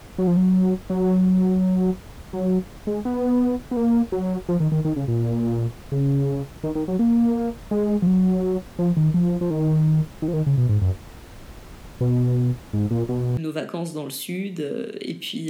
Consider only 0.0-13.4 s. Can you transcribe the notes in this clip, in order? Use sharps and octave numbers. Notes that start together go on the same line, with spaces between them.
F#3
F3
F#3
F#3
F#3
G#3
B3
B3
A#3
F#3
F3
D#3
D#3
D#3
C#3
A#2
C#3
D#3
D#3
F#3
A#3
G#3
F3
F#3
F3
D#3
F3
F3
D#3
D#3
F3
D#3
C#3
B2
G#2
F#2
B2
G#2
A#2
B2